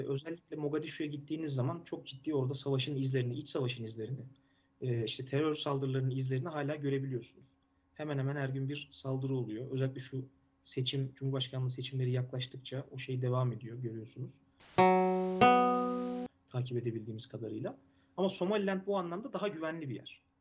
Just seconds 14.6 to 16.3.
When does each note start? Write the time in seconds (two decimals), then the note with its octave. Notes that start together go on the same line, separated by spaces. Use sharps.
14.78 F#3
15.41 B3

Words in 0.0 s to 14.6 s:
E, özellikle Mogadishu'ya gittiğiniz zaman çok ciddi orada savaşın izlerini, iç savaşın izlerini, e, işte terör saldırılarının izlerini hala görebiliyorsunuz. Hemen hemen her gün bir saldırı oluyor. Özellikle şu seçim, Cumhurbaşkanlığı seçimleri yaklaştıkça o şey devam ediyor görüyorsunuz.